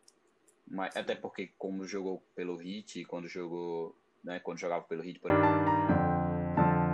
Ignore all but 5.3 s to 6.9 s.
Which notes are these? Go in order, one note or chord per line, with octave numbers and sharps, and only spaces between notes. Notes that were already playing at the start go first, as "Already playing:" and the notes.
Already playing: G2 D#3 G3 D4
A5
A#5
F2 D3 F3 G5
F2 D3 F3 A5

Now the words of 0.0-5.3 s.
mas, até porque, como jogou pelo Heat, quando jogou, né, quando jogava pelo Heat, por